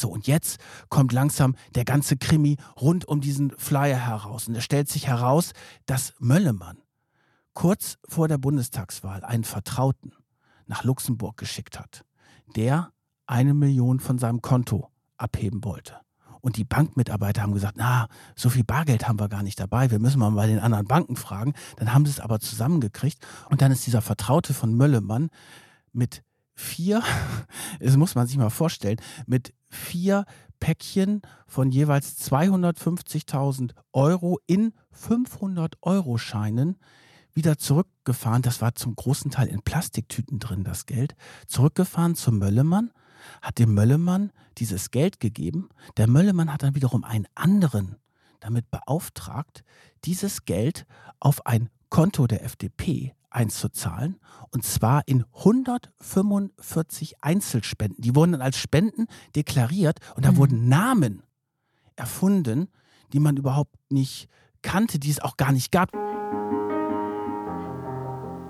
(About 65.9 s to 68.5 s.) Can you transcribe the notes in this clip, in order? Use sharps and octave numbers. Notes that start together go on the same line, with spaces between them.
G#3
G#3
G#2
G#2
D#4
G#2
G#3
G#2
F2
C3
C3
C3
F2